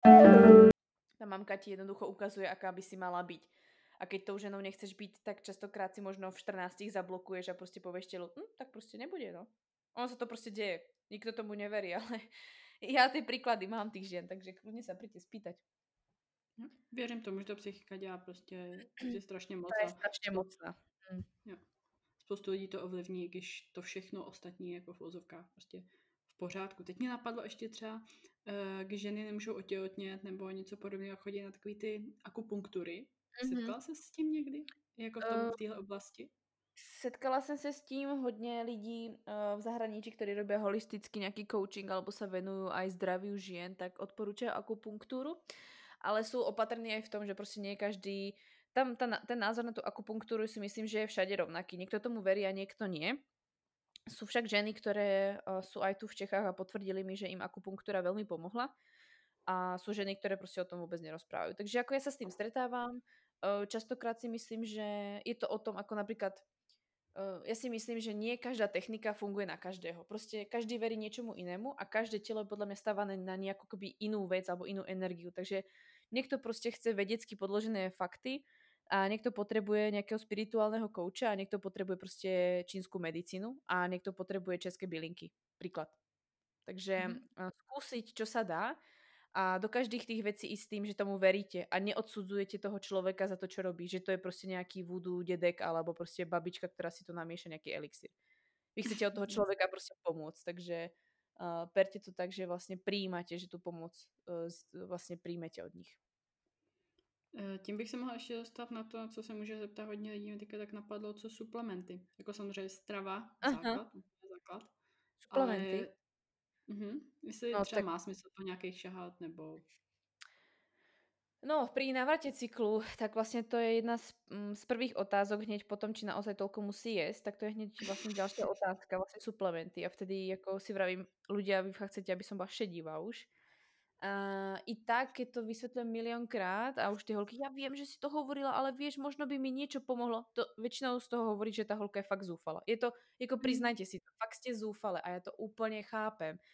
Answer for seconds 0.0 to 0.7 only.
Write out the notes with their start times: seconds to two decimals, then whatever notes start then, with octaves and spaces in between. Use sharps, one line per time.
0.04 A3 F#5
0.19 D5
0.25 G3
0.34 A#4
0.43 A3
0.48 A4